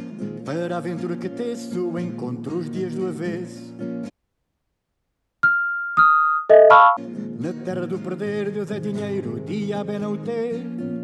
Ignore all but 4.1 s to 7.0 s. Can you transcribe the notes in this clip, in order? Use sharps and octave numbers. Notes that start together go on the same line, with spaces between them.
F6
D#6 F6
A4 D#5 E5
F5 A5 B5 C#6 E6 F6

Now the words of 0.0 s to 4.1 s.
para a aventura que teço, encontro os dias do avesso.